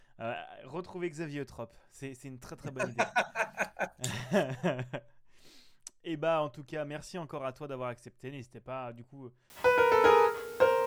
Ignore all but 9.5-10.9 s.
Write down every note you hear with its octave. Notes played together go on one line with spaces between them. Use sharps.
B4
A#4
A4
G#4 A#4
A#4 C5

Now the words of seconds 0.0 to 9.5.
Euh, retrouver Xavier Trop, c'est une très très bonne idée. et bah en tout cas, merci encore à toi d'avoir accepté. N'hésitez pas, du coup,